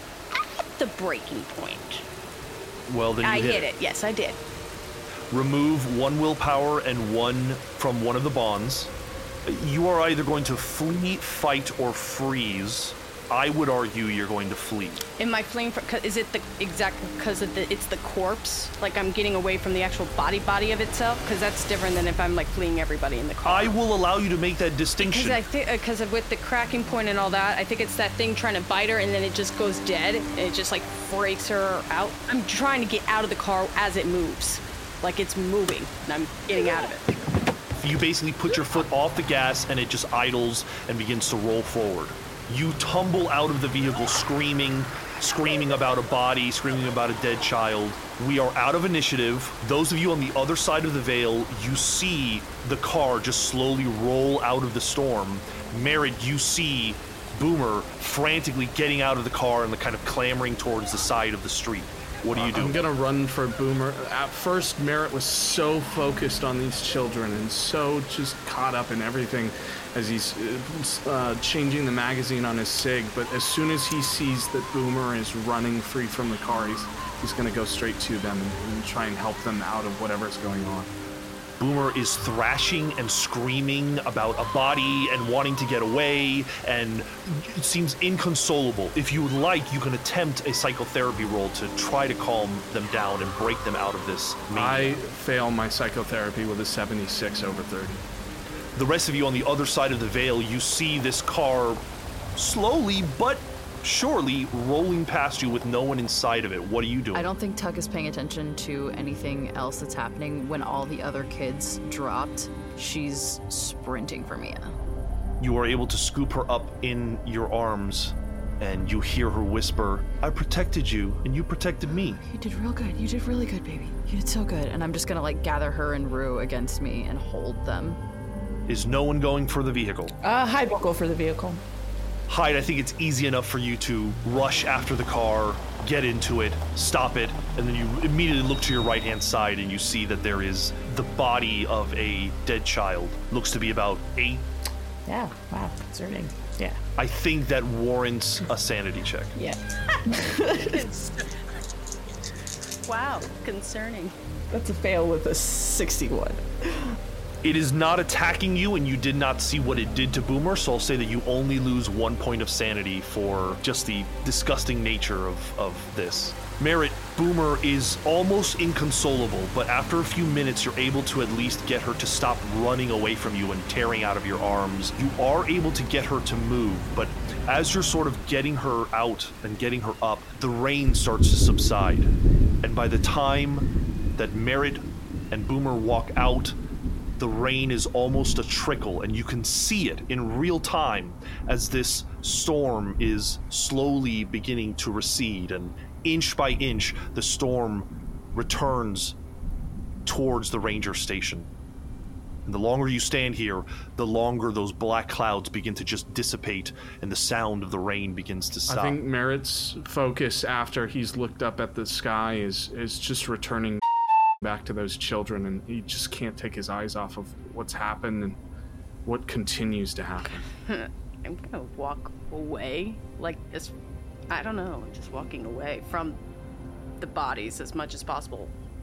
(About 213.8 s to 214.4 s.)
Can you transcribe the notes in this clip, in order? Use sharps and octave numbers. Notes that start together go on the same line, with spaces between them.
A#5
A5